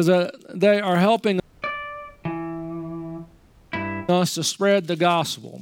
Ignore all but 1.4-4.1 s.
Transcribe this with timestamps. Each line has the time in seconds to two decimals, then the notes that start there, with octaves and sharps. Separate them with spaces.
1.64 D5
2.25 E3
3.73 G2 E4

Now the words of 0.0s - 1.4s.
that they are helping